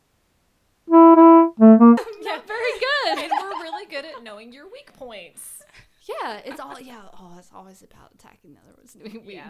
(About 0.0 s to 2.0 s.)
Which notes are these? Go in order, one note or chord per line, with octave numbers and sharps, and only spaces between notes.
E4
E4
A3
A#3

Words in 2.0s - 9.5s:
Yeah. not very good and we're really good at knowing your weak points. Yeah, it's all yeah. Oh, it's always about attacking the other person's weak Yeah.